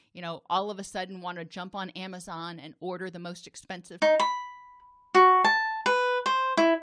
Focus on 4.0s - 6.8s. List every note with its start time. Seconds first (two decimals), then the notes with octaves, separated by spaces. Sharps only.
4.02 D#4
4.20 B5
5.15 F#4
5.44 A5
5.86 B4
6.26 C5
6.57 E4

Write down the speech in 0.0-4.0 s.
you know, all of a sudden want to jump on Amazon and order the most expensive